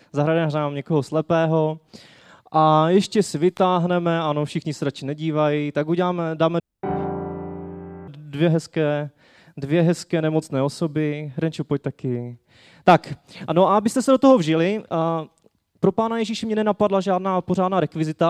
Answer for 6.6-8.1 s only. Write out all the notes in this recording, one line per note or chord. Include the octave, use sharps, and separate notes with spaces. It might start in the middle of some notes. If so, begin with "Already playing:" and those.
F2 D3 G3 F#5